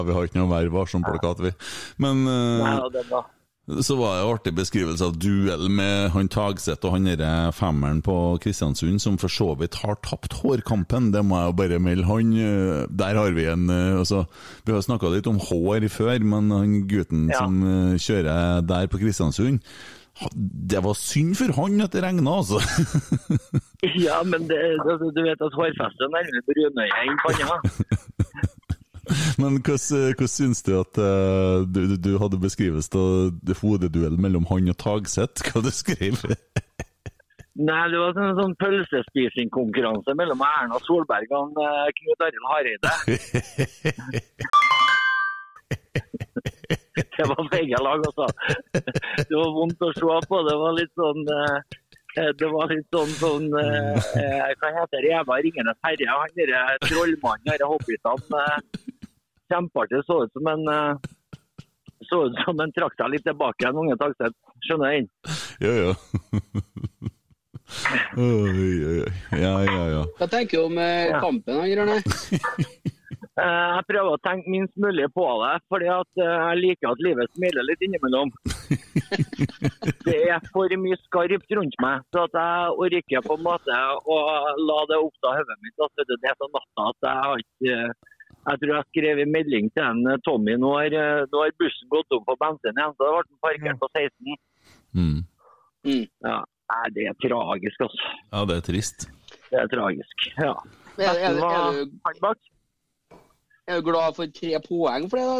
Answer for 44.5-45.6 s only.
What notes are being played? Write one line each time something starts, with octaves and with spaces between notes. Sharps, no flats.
D6
C7
C6
D6
G6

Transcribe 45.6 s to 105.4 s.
Det var begge lag, altså. Det var vondt å se på. Det var litt sånn eh, det var litt sånn sånn eh, eh, Hva heter det? Eva Ringenes herre? Han derre trollmannen, disse hobbitene. eh, Kjempeartig. Så ut som en eh, så ut som en trakk seg litt tilbake en unge Tagseth. Skjønner jeg? Ja, ja. Oi, oi, oi. Ja, ja, ja. Hva tenker du om eh, kampen? Eh, Jeg prøver å tenke minst mulig på det, fordi at eh, jeg liker at livet smiler litt innimellom. Det er for mye skarpt rundt meg, så at jeg orker på en måte å la det oppta hodet mitt. Altså, det er så natta at jeg har ikke Jeg tror jeg skrev en melding til en eh, Tommy. Nå har, eh, nå har bussen gått opp på bensin igjen, så det ble den parkert på 16. Mm. Ja, det er tragisk, altså. Ja, det er trist. Det er tragisk. Ja. Er, er, er, Hva- du, er jo glad for tre poeng for det, da?